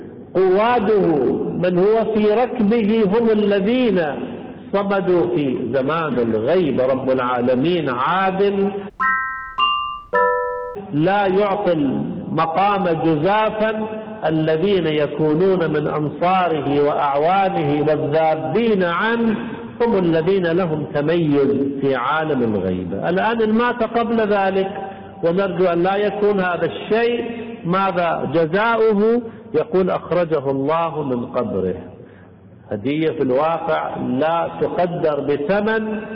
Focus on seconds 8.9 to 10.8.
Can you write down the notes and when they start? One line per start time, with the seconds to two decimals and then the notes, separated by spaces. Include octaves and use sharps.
9.00 C6 E6 G6 A#6 B6
9.58 C6 D6 F7
10.13 B4 D5 B5 E6 A6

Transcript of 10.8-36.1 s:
لا يعطي مقام جزافا الذين يكونون من أنصاره وأعوانه والذابين عنه هم الذين لهم تميز في عالم الغيبة الآن إن مات قبل ذلك ونرجو أن لا يكون هذا الشيء. ماذا جزاؤه؟ يقول أخرجه الله من قبره. هدية في الواقع لا تقدر بثمن